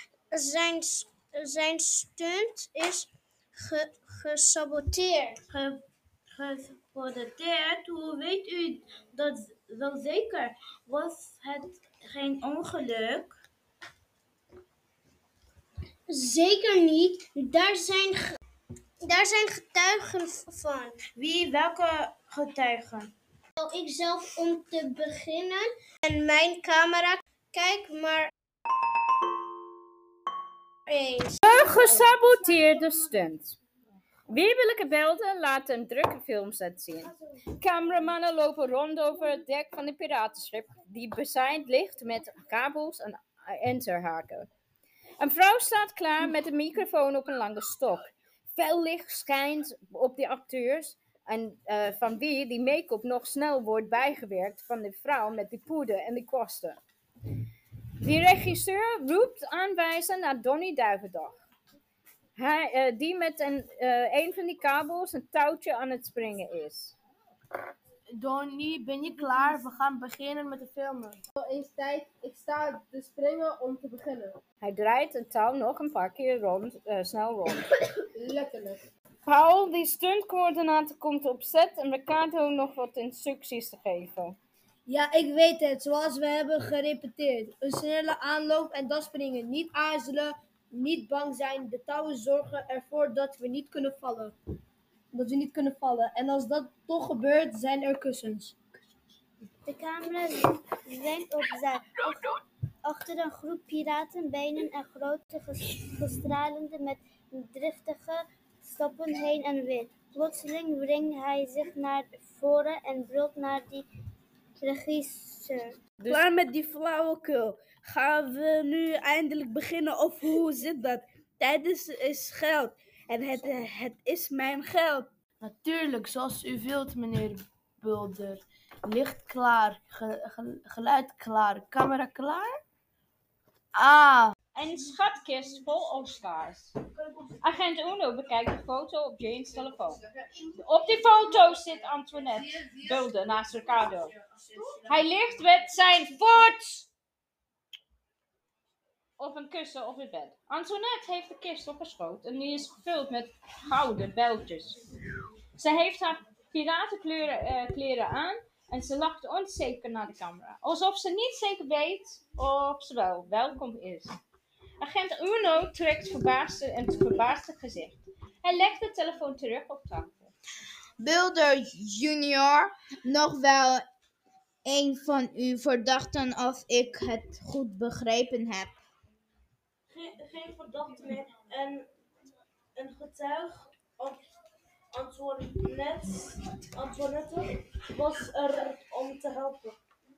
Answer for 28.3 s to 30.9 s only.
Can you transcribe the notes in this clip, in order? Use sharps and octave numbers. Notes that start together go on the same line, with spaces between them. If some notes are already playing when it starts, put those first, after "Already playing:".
A#5
C6
A#5
A#5
C6
F4 A4 C#5 C#6
C#6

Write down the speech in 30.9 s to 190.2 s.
eens. Een gesaboteerde stunt. Weerlijke beelden laten een drukke filmset zien. Cameramannen lopen rond over het dek van een piratenschip die bezaaid ligt met kabels en enterhaken. Een vrouw staat klaar met een microfoon op een lange stok. Fel licht schijnt op de acteurs en eh, van wie die make-up nog snel wordt bijgewerkt van de vrouw met die poeder en die kosten. Die regisseur roept aanwijzen naar Donnie Duivendag. Hij, eh, die met een, eh, een van die kabels een touwtje aan het springen is. Donnie, ben je klaar? We gaan beginnen met de filmen. Eens tijd, ik sta te springen om te beginnen. Hij draait het touw nog een paar keer rond, eh, snel rond. Letterlijk. Paul, die stuntcoördinator, komt op set en Ricardo nog wat instructies te geven. Ja, ik weet het. Zoals we hebben gerepeteerd. Een snelle aanloop en dan springen. Niet aarzelen, niet bang zijn. De touwen zorgen ervoor dat we niet kunnen vallen. Dat we niet kunnen vallen. En als dat toch gebeurt, zijn er kussens. De camera zwenkt opzij. Ach- Achter een groep piraten, benen en grote ges- gestralende met driftige stappen heen en weer. Plotseling wringt hij zich naar voren en brult naar die regisseur. Klaar met die flauwekul. Gaan we nu eindelijk beginnen of hoe zit dat? Tijd is, is geld. En het, het is mijn geld. Natuurlijk, zoals u wilt, meneer Bulder. Licht klaar, ge- ge- geluid klaar, camera klaar? Ah, Een schatkist vol Oscars. Agent Uno bekijkt de foto op Jane's telefoon. Op die foto zit Antoinette Bulde naast Ricardo. Hij ligt met zijn voet op een kussen op het bed. Antoinette heeft de kist op haar schoot en die is gevuld met gouden beltjes. Ze heeft haar piratenkleren eh, kleren aan en ze lacht onzeker naar de camera. Alsof ze niet zeker weet of ze wel welkom is. Agent Uno trekt een verbaasde gezicht. Hij legt de telefoon terug op tafel. Bulder junior, nog wel een van uw verdachten als ik het goed begrepen heb. Geen, geen verdachte meer. En een getuig, Ant- Antoinette, Antoinette, was er om te helpen.